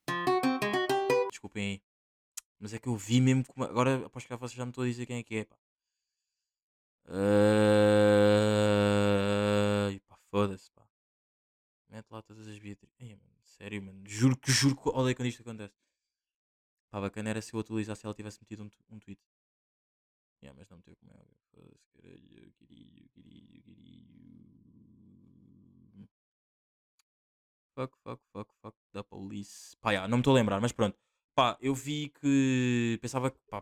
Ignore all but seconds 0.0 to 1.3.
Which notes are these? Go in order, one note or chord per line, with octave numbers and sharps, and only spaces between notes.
F3
F#4
C4
G#3
F#4
G4
B4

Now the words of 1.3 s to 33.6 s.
desculpem aí. Mas é que eu vi mesmo. Como... Agora aposto que vocês já me estão a dizer quem é que é, pá. Ai, pá, foda-se, pá. Mete lá todas as Beatriz. Ai, mano, sério, mano. Juro que juro que odeio quando isto acontece. Pá, bacana era se eu atualizasse se ela tivesse metido um, um tweet. Yeah, mas não meteu como é óbvio. Foda-se, caralho. Queria, queria, queria. Fuck, fuck, fuck, fuck da police. Pá, yeah, não me estou a lembrar, mas pronto. Pá, eu vi que. Pensava, pá,